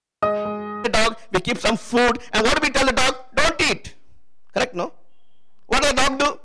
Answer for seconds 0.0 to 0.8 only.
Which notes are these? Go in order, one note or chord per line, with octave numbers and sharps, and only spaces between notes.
G#3 D#5 D#6
G#3